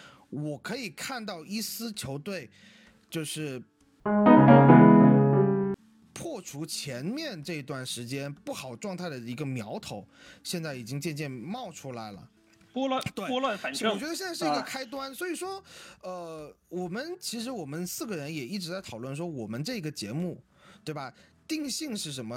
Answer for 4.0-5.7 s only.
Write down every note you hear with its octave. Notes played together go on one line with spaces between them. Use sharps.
G#3
B3 D#4
C#3
A#3 C#4
E3 G#3 B3
C#3
G3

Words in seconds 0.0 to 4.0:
我可以看到一丝球队就是